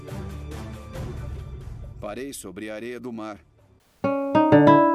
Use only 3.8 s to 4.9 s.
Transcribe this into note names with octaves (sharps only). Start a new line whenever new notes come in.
C#4
D#4
D3
E4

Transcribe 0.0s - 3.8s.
Parei sobre a areia do mar